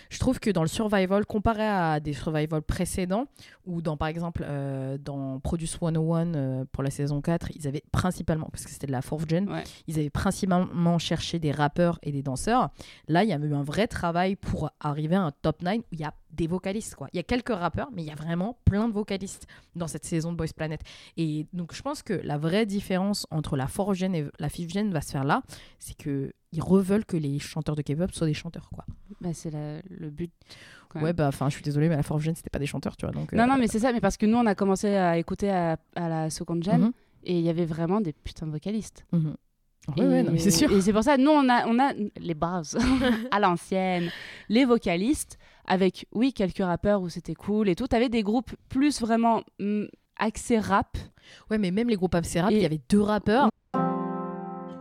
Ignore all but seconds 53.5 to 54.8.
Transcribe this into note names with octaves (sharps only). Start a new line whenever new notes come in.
F3 G3 C4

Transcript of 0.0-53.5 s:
Je trouve que dans le survival, comparé à des survival précédents, ou dans par exemple euh, dans Produce 101 euh, pour la saison 4, ils avaient principalement, parce que c'était de la fourth gen, Ouais. ils avaient principalement cherché des rappeurs et des danseurs. Là, il y a eu un vrai travail pour arriver à un top 9 où il y a des vocalistes. Quoi. Il y a quelques rappeurs, mais il y a vraiment plein de vocalistes dans cette saison de Boys Planet. Et donc, je pense que la vraie différence entre la fourth gen et la fifth gen va se faire là, c'est que ils reveulent que les chanteurs de K-pop soient des chanteurs. Quoi. Bah, c'est la- le but. Ouais, bah, enfin, je suis désolée, mais la fourth gen, c'était pas des chanteurs, tu vois. Donc, Non, euh, non, mais c'est ça, mais parce que nous, on a commencé à écouter à, à la seconde gen mhm, et il y avait vraiment des putains de vocalistes. mhm. Et, Ouais, ouais, non, mais c'est sûr. Et c'est pour ça, nous, on a, on a les bases à l'ancienne, les vocalistes, avec, oui, quelques rappeurs où c'était cool et tout. T'avais des groupes plus vraiment hum, axés rap. Ouais, mais même les groupes ABC rap, Et- il y avait deux rappeurs.